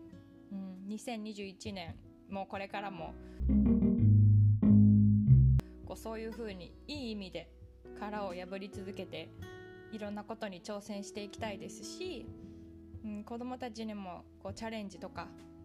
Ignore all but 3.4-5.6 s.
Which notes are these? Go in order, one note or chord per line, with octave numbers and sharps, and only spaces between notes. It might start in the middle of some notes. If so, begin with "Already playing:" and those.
Already playing: C2
G#3 C4
G3 A#3
G3 A#3
G#1 G#2
G#1 G#2 G#3 C4
C2 C3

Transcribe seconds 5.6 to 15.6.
こうそういうふうにいい意味で殻を破り続けていろんなことに挑戦していきたいですしうん、子どもたちにもこうチャレンジとか